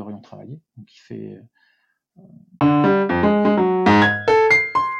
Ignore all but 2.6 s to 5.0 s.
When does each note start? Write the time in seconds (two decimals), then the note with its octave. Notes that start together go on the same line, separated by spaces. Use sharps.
2.61 D3
2.84 G3
3.09 F2
3.23 G#3
3.45 G#3
3.57 F#3
3.86 G#2
4.02 G#6
4.28 A4
4.51 C7
4.75 C6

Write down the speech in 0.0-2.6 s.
de rayon travailler, donc qui fait, euh,